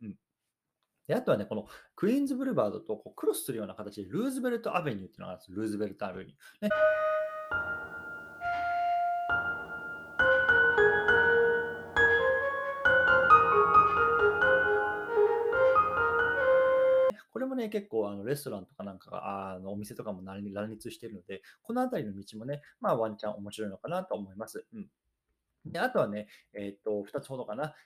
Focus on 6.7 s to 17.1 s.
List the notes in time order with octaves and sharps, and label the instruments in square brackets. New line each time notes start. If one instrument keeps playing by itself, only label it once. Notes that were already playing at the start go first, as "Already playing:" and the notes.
Already playing: [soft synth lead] D#5 [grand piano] F#6
[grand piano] F6
[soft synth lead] F5
[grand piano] F6
[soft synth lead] C5 [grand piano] F#6
[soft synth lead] A#4 [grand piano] F#6
[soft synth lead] A#4
[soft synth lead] G#4 [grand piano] G#6
[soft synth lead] A#4 [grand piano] F#6
[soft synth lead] A#4 [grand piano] G#6
[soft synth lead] C5
C#5
C#5
[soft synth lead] C5 [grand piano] F#6
[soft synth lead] C5 [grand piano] F6
[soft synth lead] A#4 [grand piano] D#6
[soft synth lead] G#4 [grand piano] C#6
[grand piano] D#6
[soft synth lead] A#4 [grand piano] F6
[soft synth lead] G#4 [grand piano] F6
[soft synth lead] C5 [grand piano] F#6
[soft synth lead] G#4
A#4
G#4
A#4
[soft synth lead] C5 [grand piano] F6
[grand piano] D#6
[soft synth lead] A#4 [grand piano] F6
[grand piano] F#6
[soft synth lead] C#5
C5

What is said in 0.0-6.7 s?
うん。で、あとはね、このクイーンズブルバードとこうクロスするような形で、ルーズベルトアベニューっていうのがあるんですルーズベルトアベニュー。